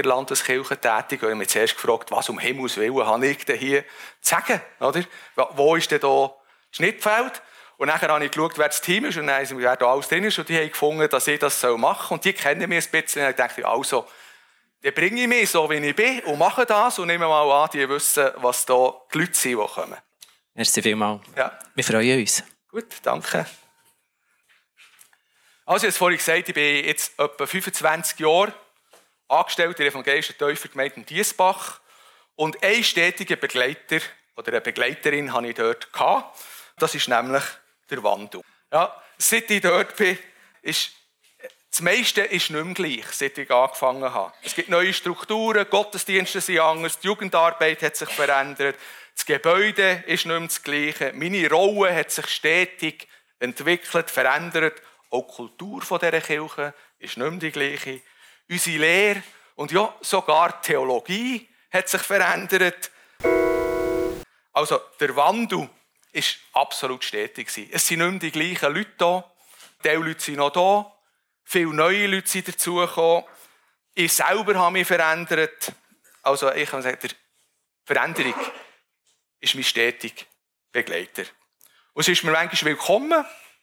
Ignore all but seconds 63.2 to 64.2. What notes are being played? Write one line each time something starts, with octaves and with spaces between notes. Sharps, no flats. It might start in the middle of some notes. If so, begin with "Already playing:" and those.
E4 F#4 A#4 B4 E5 C#7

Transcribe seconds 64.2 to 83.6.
Also der Wandel ist absolut stetig. Es sind nicht mehr die gleichen Leute da. Die Leute sind noch da. Viele neue Leute sind dazugekommen. Ich selber habe mich verändert. Also ich kann sagen, die Veränderung ist mein stetig Begleiter. Und es ist mir manchmal willkommen